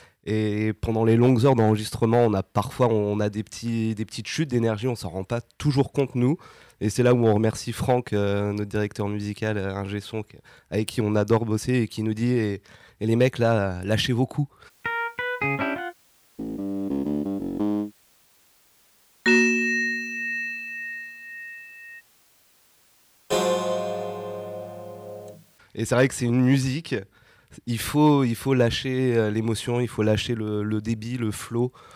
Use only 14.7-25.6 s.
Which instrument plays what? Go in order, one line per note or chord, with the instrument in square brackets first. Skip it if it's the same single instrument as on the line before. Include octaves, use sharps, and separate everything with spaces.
[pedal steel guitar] A#4
B4
C#3 G#4
C#4 D4 E4 G4
F4 F#5
[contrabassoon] A1
G2
C#2
D2
G2
F#1
G#2
[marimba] A#3 F#4 [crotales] A#6 E7
[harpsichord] G#2 F3 F#3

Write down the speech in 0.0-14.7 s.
Et pendant les longues heures d'enregistrement, on a parfois on a des, petits, des petites chutes d'énergie, on s'en rend pas toujours compte nous. Et c'est là où on remercie Franck, euh, notre directeur musical, euh, un son, avec qui on adore bosser et qui nous dit et, les mecs là, lâchez vos coups.